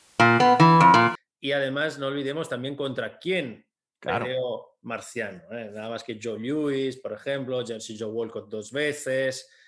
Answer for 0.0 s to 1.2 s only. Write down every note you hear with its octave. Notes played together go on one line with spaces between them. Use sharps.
A#2
B3
E3
F2
A#2